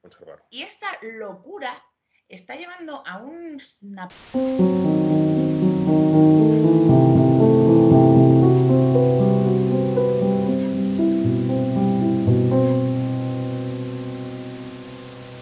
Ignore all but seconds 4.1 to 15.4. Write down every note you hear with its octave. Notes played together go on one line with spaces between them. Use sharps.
C4
F#3
D#3
D#3
C4
F#3
D#3
D#3
A3
E3
C3
C3
A3
E3
C3
C3
F#4
C4
B4
G3
F#4
C4
B4
G3
C4
G3
E4
B2
C4
G3
E4
B2
C4